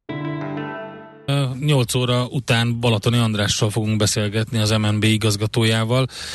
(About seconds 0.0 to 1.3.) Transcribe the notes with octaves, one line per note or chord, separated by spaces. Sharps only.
D3 E4
E4
G2
A3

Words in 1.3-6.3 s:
8 óra után Balatoni Andrással fogunk beszélgetni az MNB igazgatójával.